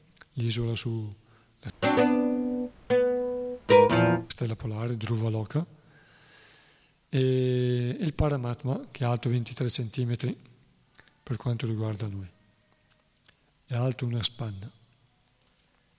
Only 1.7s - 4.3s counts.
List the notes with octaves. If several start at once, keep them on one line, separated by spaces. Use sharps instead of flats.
F#3 C4 D4
B3 D4
B3
G#2 A#4 B4
E2 A#2 F3